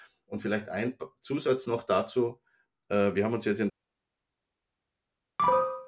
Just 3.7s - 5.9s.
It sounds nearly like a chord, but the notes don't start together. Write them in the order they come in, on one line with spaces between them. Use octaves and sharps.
D6 B5 C5 D#6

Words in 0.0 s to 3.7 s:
Und vielleicht ein Zusatz noch dazu, äh, wir haben uns jetzt in